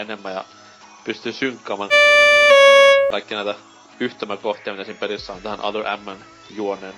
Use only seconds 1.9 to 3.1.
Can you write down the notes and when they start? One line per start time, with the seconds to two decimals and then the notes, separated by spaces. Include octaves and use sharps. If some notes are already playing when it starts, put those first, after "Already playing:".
Already playing: D5
2.50 C#5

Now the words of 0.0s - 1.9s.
enemmän ja pystyy synkkaamaan